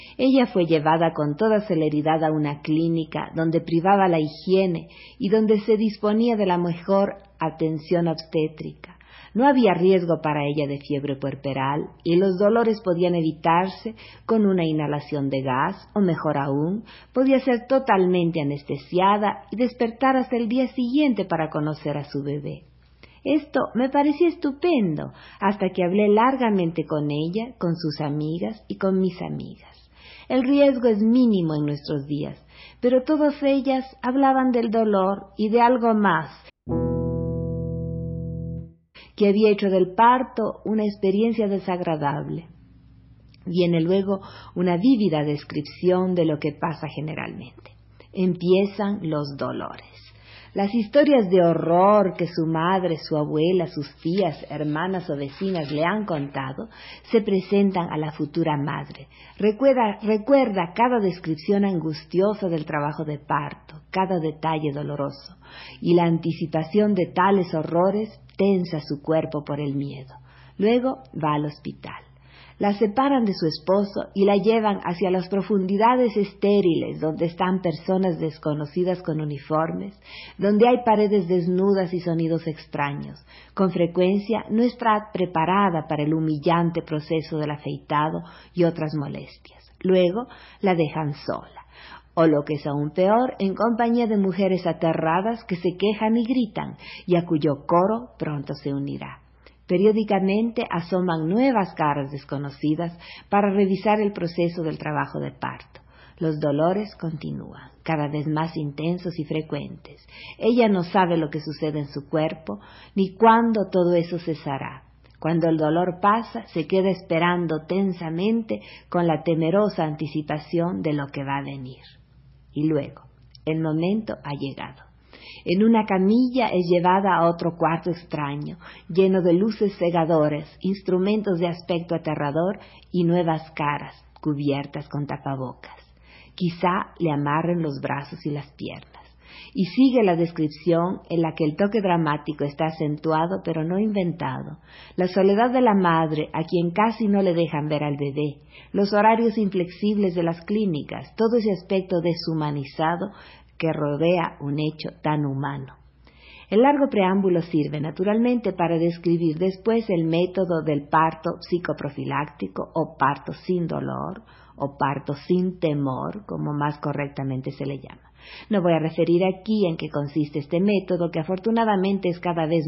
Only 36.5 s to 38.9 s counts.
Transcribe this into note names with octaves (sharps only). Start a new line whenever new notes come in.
D#2 B2 E3